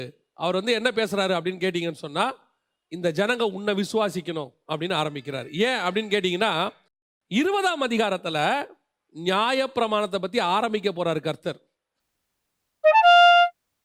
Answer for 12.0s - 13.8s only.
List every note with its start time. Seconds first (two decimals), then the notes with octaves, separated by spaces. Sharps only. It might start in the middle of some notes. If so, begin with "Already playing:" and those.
12.84 D#5
12.93 A5
13.02 F5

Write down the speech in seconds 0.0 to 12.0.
அவர் வந்து என்ன பேசுகிறாரு அப்படின்னு கேட்டிங்கன்னு சொன்னால் இந்த ஜனங்க உன்னை விசுவாசிக்கணும் அப்படின்னு ஆரம்பிக்கிறார். ஏன் அப்படின்னு கேட்டிங்கன்னா இருபதாம் அதிகாரத்தில் நியாயப்பிரமாணத்தை பற்றி ஆரம்பிக்க போகிறார் கர்த்தர்.